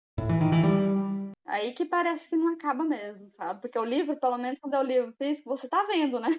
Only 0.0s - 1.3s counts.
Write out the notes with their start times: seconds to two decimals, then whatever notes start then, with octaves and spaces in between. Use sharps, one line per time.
0.18 A2
0.29 E3
0.41 D#3
0.52 E3
0.64 G3